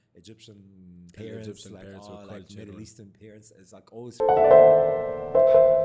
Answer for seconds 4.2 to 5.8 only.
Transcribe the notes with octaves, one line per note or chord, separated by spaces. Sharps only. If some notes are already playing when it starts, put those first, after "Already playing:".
Already playing: A4 C5
F#5
E5
D5
C5 E5
C5 E5
C5 E5